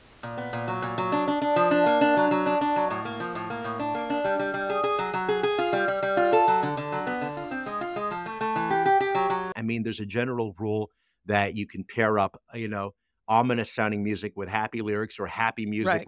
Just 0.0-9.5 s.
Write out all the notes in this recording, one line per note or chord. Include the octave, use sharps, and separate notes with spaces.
A#2
B3
A#2
F#3
A#2
F#3
D4
D4
D4
F3
D4
A#3
D4
F#3
F#3
D4
D4
F#3
A2
A#3
F3
A2
A#3
A2
D4
A#3
D4
G3
G3
G3
G#4
G#4
F#3
F#3
G#4
G#4
F4
G3
G3
G3
F4
A4
F#3
D3
D3
F#3
B3
D3
F4
C4
G#3
F4
G#3
F3
A3
A3
E3
G4
G4
G4
F#3
F#3